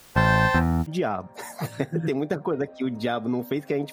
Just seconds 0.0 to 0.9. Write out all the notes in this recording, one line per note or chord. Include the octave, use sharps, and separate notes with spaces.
A1 C5 G5 A5
E2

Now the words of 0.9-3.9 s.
diabo. tem muita coisa que o diabo não fez que a gente